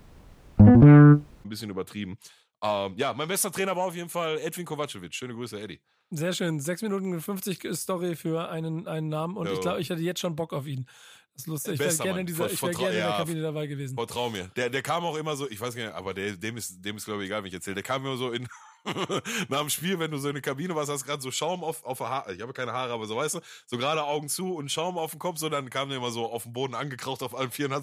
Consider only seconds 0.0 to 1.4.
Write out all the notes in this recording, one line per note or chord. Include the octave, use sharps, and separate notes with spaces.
G#2
B3
A#2
D3